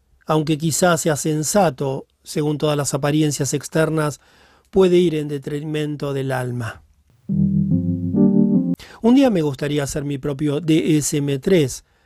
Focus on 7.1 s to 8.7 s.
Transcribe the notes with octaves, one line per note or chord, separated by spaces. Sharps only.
F2 D#3 G3
G2 F3 C4
D#3 G3 A#3 D4 G4
F3 C4